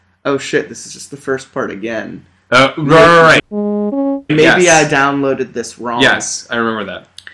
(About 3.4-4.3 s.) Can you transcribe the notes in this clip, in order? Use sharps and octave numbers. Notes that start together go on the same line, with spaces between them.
G#3
C#4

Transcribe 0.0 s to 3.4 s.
oh shit, this is just the first part again. Uh, right, right, right.